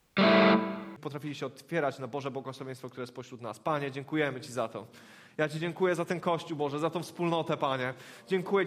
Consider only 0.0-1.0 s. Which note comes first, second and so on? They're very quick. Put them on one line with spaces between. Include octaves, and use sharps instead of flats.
G3 A3 E4